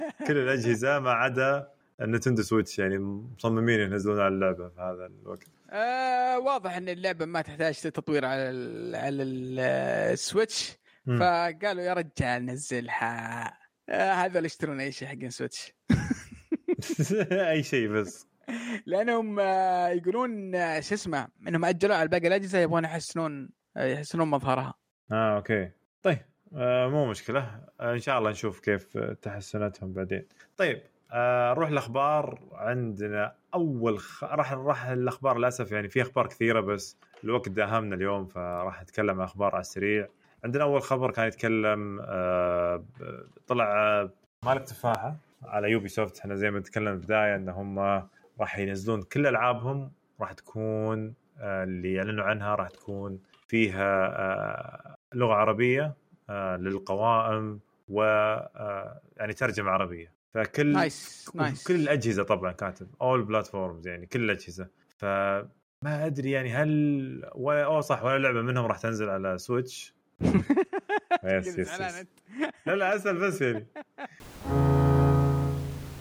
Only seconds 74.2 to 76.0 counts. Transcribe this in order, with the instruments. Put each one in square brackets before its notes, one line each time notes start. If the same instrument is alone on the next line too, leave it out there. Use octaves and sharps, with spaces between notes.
[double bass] E2 C#3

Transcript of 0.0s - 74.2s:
كل الأجهزة ما عدا النتندو سويتش يعني مصممين ينزلون على اللعبة في هذا الوقت. آه واضح إن اللعبة ما تحتاج تطوير على ال على السويتش. فقالوا يا رجال نزلها. آه هذا اللي يشترون أي شيء حق سويتش. أي شيء بس. لأنهم آه، يقولون آه، شو اسمه إنهم أجلوا على باقي الاجهزه يبغون يحسنون آه، يحسنون مظهرها. آه okay. طيب آه مو مشكلة. آه إن شاء الله نشوف كيف تحسناتهم بعدين. طيب آه نروح الاخبار عندنا. أول خ... راح راح الأخبار للأسف يعني في أخبار كثيرة بس الوقت داهمنا اليوم فراح نتكلم عن أخبار على السريع. عندنا أول خبر كان يتكلم آه طلع مالك تفاحه على يوبي سوفت إحنا زي ما تكلمنا في البداية إن هم راح ينزلون كل ألعابهم راح تكون آه، اللي يعلنوا عنها راح تكون فيها آه، لغة عربية آه، للقوائم و يعني ترجمة عربية. فكل nice nice كل الأجهزة طبعا كاتب all platforms يعني كل الأجهزة. فما أدري يعني هل ولا اوه صح ولا لعبة منهم راح تنزل على سويتش yes yes, yes. لا لا أسأل بس يعني.